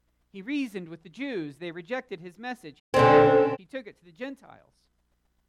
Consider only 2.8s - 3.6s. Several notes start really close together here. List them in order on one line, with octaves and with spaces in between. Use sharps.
C4 D3 C#4